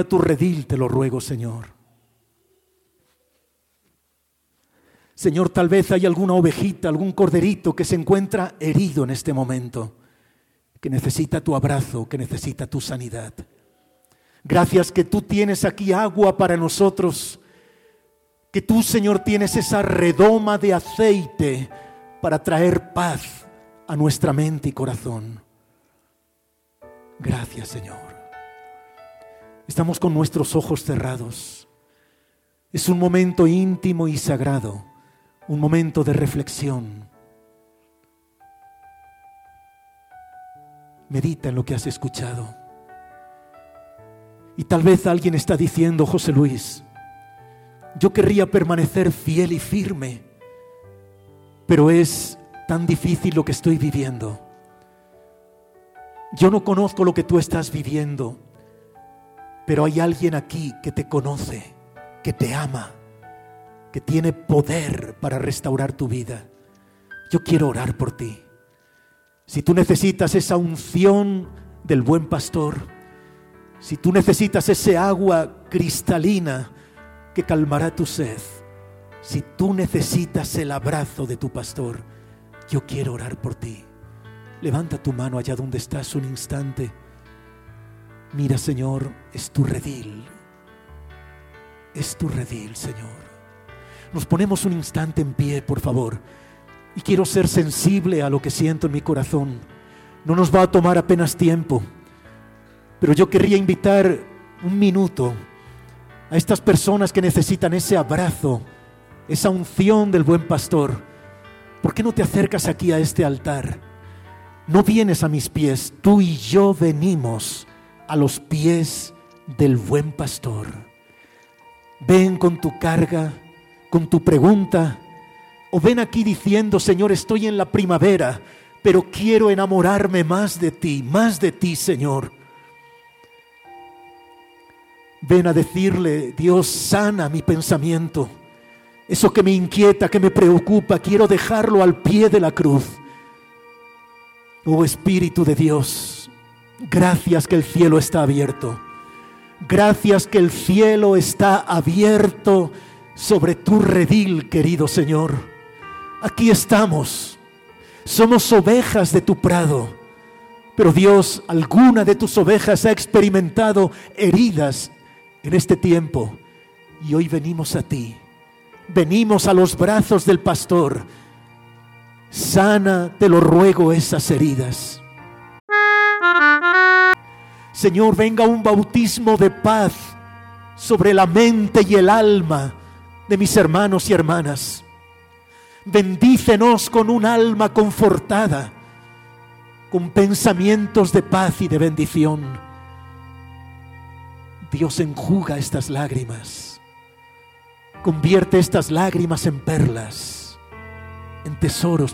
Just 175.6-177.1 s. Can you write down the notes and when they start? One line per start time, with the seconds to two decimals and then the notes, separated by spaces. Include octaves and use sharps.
175.71 G#4
176.22 F4
176.34 F4
176.39 D4
176.62 F4
176.73 F#4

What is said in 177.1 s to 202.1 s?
Señor, venga un bautismo de paz sobre la mente y el alma de mis hermanos y hermanas. Bendícenos con un alma confortada, con pensamientos de paz y de bendición. Dios enjuga estas lágrimas, convierte estas lágrimas en perlas, en tesoros